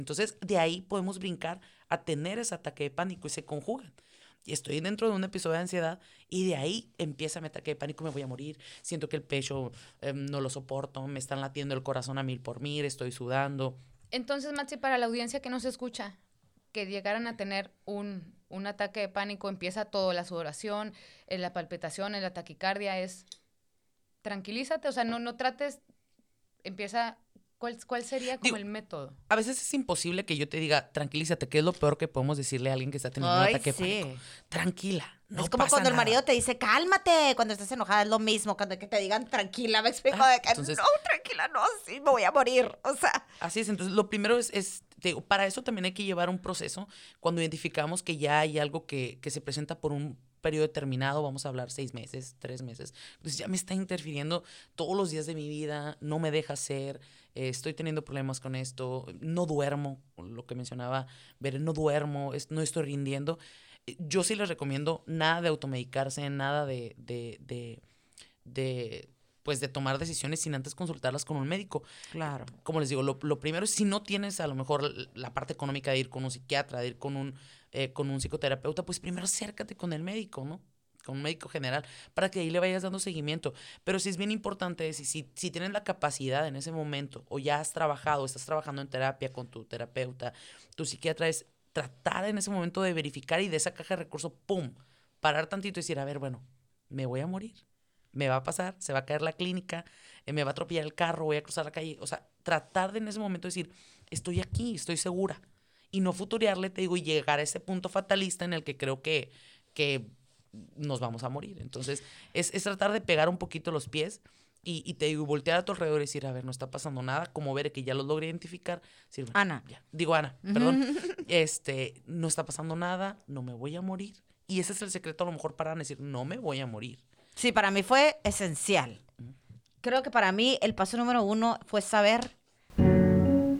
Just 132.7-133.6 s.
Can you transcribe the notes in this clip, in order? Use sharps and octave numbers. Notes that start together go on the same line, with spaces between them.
F#2 A#2 D3 F#3
C#4